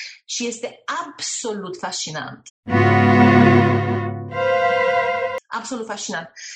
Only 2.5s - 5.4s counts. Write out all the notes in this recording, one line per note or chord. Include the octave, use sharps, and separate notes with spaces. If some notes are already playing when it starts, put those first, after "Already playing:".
G#2 C#3 B3 F4 F#4
B4 C5 F5